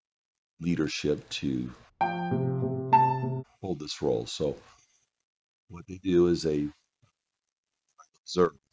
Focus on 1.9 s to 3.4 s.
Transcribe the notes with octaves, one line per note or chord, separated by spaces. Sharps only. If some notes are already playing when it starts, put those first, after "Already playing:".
F3 G5
C3
C3
C3 A5
C3